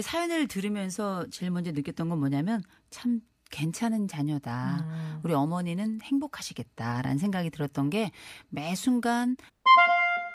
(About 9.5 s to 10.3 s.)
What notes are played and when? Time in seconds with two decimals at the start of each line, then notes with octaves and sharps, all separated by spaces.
9.66 C6
9.77 F5
9.89 F5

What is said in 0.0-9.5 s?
사연을 들으면서 제일 먼저 느꼈던 건 뭐냐면 참 괜찮은 자녀다. 음. 우리 어머니는 행복하시겠다라는 생각이 들었던 게매 순간